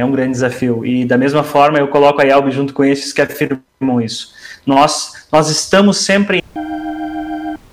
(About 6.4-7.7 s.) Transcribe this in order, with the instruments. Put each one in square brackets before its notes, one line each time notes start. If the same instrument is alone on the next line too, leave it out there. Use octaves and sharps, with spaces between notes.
[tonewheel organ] D#4 F5 G5 G6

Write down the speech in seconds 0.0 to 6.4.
um grande desafio. E da mesma forma eu coloco a IELB junto com esses que afirmam isso. Nós, nós estamos sempre